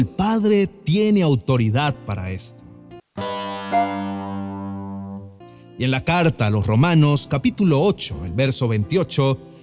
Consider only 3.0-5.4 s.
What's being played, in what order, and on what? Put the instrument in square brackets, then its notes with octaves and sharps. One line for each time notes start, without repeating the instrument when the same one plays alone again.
[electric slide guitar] G2 B4 [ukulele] D#5
[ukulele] D4 F5 A#5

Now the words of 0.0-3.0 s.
el Padre tiene autoridad para esto.